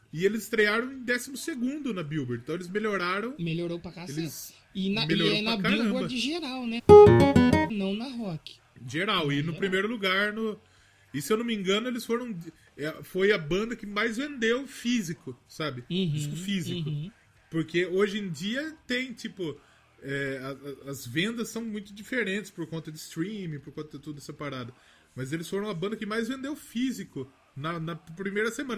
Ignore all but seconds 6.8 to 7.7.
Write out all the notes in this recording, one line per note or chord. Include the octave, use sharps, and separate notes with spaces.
G#4
A#2
C#4
B3
D#4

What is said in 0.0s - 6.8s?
E eles estrearam em 12 na Billboard. Então eles melhoraram Melhorou pra cacete. Eles E, na, e é na. Billboard geral, né?